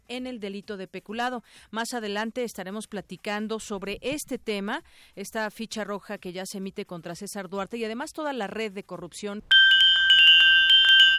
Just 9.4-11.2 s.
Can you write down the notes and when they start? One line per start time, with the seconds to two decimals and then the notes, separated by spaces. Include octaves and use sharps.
9.51 G6 G7
9.71 F#7
9.81 G7
9.96 G6
10.10 F#7
10.19 F7
10.27 F#7
10.40 G6 F#7
10.70 G7
10.85 G6 G7
11.00 F#7